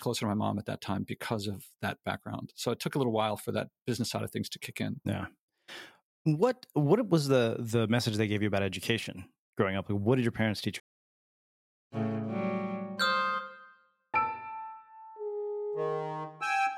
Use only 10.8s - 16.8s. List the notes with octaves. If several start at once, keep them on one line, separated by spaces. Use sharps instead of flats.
A2 C#3
F#3 G3
C5 D#6 F6 G6
A5 E6 D7
G#4
D#3
G5 G#5 E6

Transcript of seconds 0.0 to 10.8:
closer to my mom at that time because of that background. So it took a little while for that business side of things to kick in. Yeah. What what was the the message they gave you about education growing up? like What did your parents teach